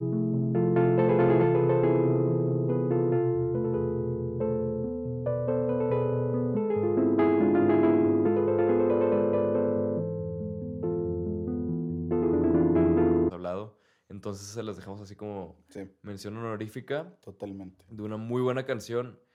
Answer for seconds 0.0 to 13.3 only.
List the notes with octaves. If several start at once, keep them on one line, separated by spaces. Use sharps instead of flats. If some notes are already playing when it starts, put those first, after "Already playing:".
Already playing: C3 F3 E4 G#4
A3
C3
F3 F4 A4
C3 F4 A4
A3 A4 C5
G#4 B4
C3 F4 A4
E4 G#4
E3 F4 A4
G#4 B4
C3
A4 C5
B3 E4 G#4
C3
E3
C3
B3 G#4 B4
C3 F4 A4
B2 F4 A4
E2
A3 B4
A4
E2 G#4 B4
B2
E2
A3 A4 C5
E2
B3
B2
B2 B4 D5
B3 A4 C5
B3 B4
A4
B2 G#4 B4
B2
B3
G#3 A4
G#4
G#2
F4
B3 C4 E4
G#2 E4 G#4
G#3 D4 F4
D4 F4
G#2
E4 G#4
B3 E4 G#4
G#2
G#3 F4 A4
G#4 B4
G#2 A4 C5
F4 A4
B3 G#4 B4
A4 C5
G#2 B4 D5
A4 C5
G#3 B4 D5
G#2 B4 D5
B3 A4 C5
G#2
E3
F2
G#3
B3
E3 F4 A4
F2
G#3
B3
E3
F2
B3 F4 A4
E4 G#4
F2 D4
C4 E4
E3 D4 F4
F2 E4 G#4
B3 F4 A4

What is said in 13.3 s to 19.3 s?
hablado. Entonces se las dejamos así como Sí, mención honorífica totalmente. de una muy buena canción.